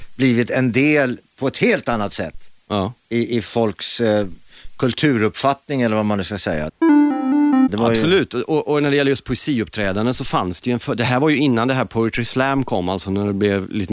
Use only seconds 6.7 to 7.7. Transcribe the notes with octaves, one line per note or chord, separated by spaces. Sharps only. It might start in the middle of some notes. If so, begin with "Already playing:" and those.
E4
D4
C4
D4
C4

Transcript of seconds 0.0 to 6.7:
blivit en del på ett helt annat sätt Ja. i, i folks eh, kulturuppfattning eller vad man nu ska säga.